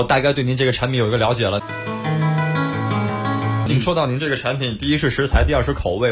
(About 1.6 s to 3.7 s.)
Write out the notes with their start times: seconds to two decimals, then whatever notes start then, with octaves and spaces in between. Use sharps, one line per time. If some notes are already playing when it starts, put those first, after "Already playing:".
Already playing: A2 D#4 E4
1.69 B4
1.86 A3
2.04 D#3
2.21 E4
2.38 B4
2.55 C#4
2.73 A2
2.91 G#3
3.08 A2
3.25 C#4
3.42 A2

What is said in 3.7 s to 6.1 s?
您说到您这个产品，第一是食材，第二是口味。